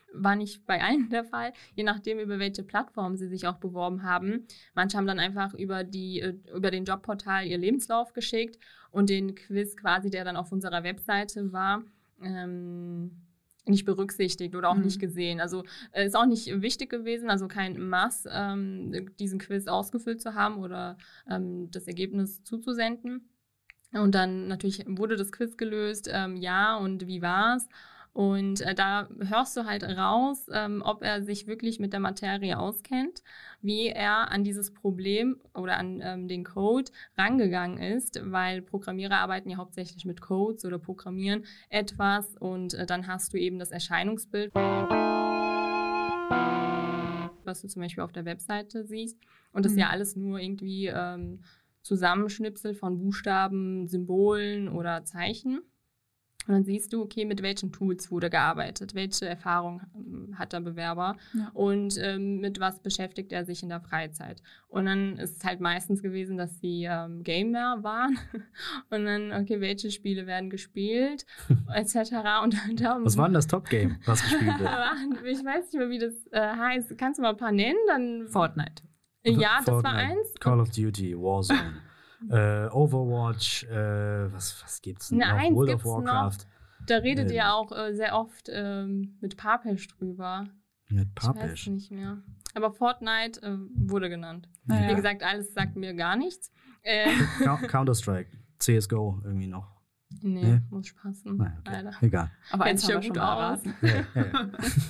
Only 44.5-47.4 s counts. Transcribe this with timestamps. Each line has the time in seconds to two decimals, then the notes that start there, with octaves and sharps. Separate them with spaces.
44.56 A2 G3 F4
44.91 A3 D#4 G#5
46.31 F3 B3 E4 F5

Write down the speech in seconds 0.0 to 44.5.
War nicht bei allen der Fall, je nachdem, über welche Plattform sie sich auch beworben haben. Manche haben dann einfach über die, äh, über den Jobportal ihr Lebenslauf geschickt und den Quiz quasi, der dann auf unserer Webseite war, ähm, nicht berücksichtigt oder auch Mhm. nicht gesehen. Also äh, ist auch nicht wichtig gewesen, also kein Mass, ähm, diesen Quiz ausgefüllt zu haben oder ähm, das Ergebnis zuzusenden. Und dann natürlich wurde das Quiz gelöst, ähm, ja, und wie war's? Und äh, da hörst du halt raus, ähm, ob er sich wirklich mit der Materie auskennt, wie er an dieses Problem oder an ähm, den Code rangegangen ist, weil Programmierer arbeiten ja hauptsächlich mit Codes oder programmieren etwas und äh, dann hast du eben das Erscheinungsbild,